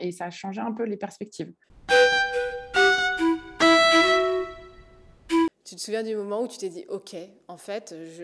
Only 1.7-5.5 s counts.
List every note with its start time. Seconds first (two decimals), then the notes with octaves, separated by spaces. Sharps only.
1.90 B4 G5
2.34 B4
2.75 G4 F#5
3.18 E4
3.60 E4 E5
3.92 E4
4.03 F#4
5.30 E4